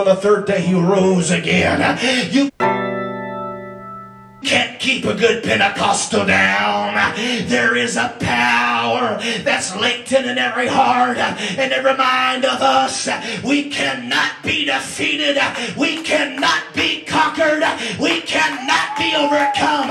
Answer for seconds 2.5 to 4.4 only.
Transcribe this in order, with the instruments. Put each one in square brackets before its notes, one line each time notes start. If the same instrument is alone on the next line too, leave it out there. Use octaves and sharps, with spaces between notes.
[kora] B2 G3 [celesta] F#4 D5 [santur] E5 A5